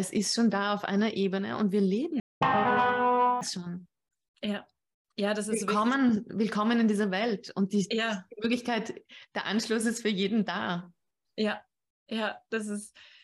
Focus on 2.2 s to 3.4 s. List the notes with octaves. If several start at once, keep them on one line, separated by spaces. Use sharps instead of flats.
C4
G#3
B3
B3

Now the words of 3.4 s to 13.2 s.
es schon. Ja. Ja, das ist willkommen, willkommen in dieser Welt und die, ja. die Möglichkeit, der Anschluss ist für jeden da. Ja, ja, das ist,